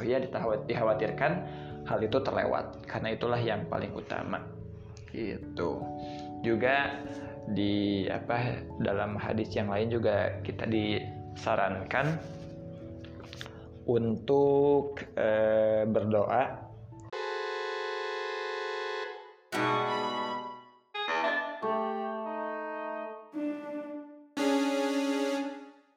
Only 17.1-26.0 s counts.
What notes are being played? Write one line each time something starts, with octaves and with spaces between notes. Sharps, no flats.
F#4 G#4 A4 B4 C5
G#2 B2 G3 B3 E4 F#4 G#4 A5
B5
G#4
E2
D4 D#5 E5
A3 G4
D#4
D4
C#4 D4 G#4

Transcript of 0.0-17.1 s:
Ya dikhawatirkan hal itu terlewat. Karena itulah yang paling utama. Gitu. Juga di apa dalam hadis yang lain juga kita disarankan untuk e, berdoa